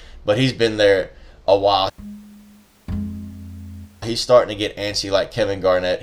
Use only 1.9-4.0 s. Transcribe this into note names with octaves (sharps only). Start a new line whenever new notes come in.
G#3
F2 G#3